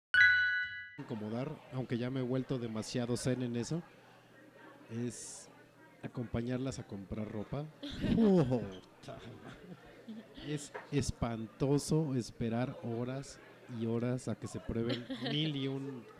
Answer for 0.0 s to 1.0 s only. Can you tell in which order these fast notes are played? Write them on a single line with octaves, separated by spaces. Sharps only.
F#6 G#6 B6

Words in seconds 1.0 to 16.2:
incomodar, aunque ya me he vuelto demasiado zen en eso, es acompañarlas a comprar ropa. Es espantoso esperar horas y horas a que se prueben mil y un